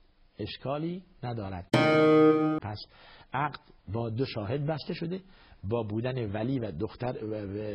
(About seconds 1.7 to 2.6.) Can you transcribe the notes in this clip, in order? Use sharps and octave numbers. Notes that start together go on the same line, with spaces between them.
D#3